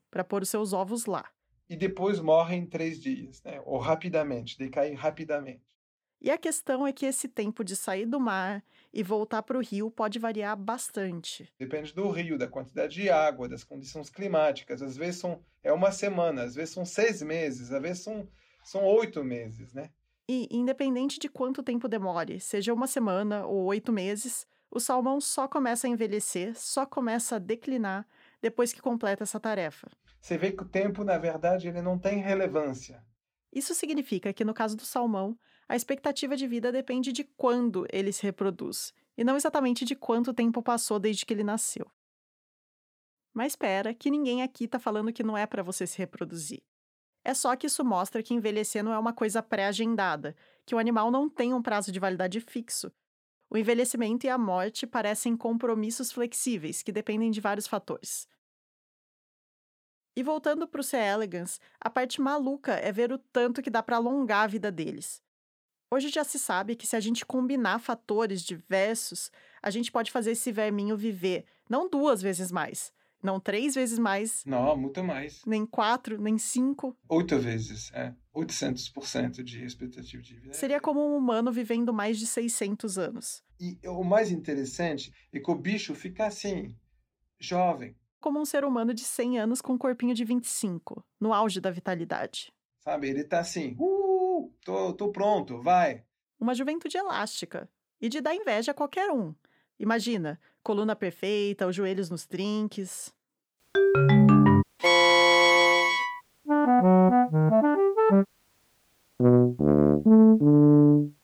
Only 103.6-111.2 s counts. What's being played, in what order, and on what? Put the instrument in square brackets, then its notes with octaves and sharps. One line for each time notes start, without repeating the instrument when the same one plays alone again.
[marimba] G4
C#3
G#3
D4
G2
[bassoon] F3 [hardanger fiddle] B5 [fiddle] C#6
[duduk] D4
B3
F#3
B3
D#3
A3
D4
G4
A4
G3
[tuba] B2
D2
A3
D3